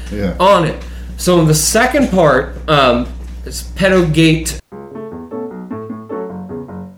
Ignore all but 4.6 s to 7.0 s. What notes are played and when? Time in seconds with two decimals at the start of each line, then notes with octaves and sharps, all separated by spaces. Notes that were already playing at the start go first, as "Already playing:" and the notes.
4.72 C#2
4.91 C#3 A3
5.11 E2
5.31 B2 A3 C#4 A4
5.51 B1
5.71 A2 A3
5.90 A2
6.09 F#3 A3 C#4 A4
6.29 F#1
6.49 E2 C#3
6.68 F#1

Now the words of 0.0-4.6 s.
yeah. on it. So in the second part, um, it's Pedogate